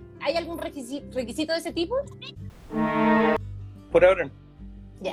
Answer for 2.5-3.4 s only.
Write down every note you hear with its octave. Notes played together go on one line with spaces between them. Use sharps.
D#3 A3 D#4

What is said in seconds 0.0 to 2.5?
¿Hay algún requisito, de ese tipo?